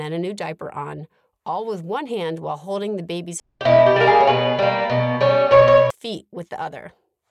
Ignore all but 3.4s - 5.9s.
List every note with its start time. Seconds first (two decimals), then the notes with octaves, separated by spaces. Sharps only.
3.61 G4
3.65 B2 E4
3.86 G4
3.96 G3 A#3 A#4
4.07 G#4
4.20 C#5
4.27 B2 B4
4.59 G3 A#3
4.90 B2
5.21 G3 C#4
5.51 B2 C#5
5.68 C#5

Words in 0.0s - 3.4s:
then a new diaper on, all with one hand while holding the baby's